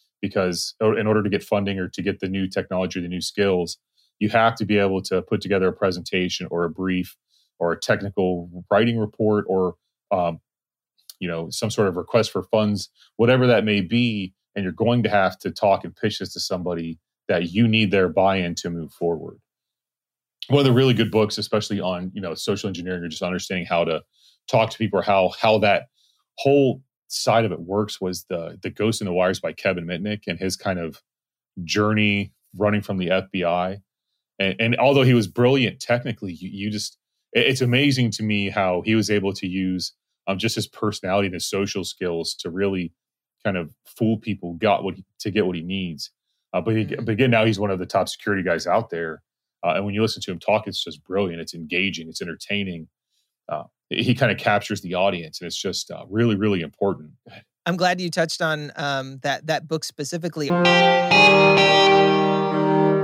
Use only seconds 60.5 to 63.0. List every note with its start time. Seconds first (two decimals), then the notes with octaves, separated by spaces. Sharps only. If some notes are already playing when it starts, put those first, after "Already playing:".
Already playing: F3
60.65 G4
61.11 D#3 G3 G#4
61.58 D#3 G3 G4
62.50 D#3 G3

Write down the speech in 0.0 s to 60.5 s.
because in order to get funding or to get the new technology, the new skills, you have to be able to put together a presentation or a brief or a technical writing report or um, you know some sort of request for funds, whatever that may be and you're going to have to talk and pitch this to somebody that you need their buy-in to move forward. One of the really good books especially on you know social engineering or just understanding how to talk to people or how how that whole side of it works was the the ghost in the wires by kevin mitnick and his kind of journey running from the fbi and, and although he was brilliant technically you, you just it's amazing to me how he was able to use um, just his personality and his social skills to really kind of fool people got what he, to get what he needs. Uh, but, he, mm-hmm. but again, now he's one of the top security guys out there. Uh, and when you listen to him talk, it's just brilliant. It's engaging. It's entertaining. Uh, he kind of captures the audience, and it's just uh, really, really important. I'm glad you touched on um, that that book specifically.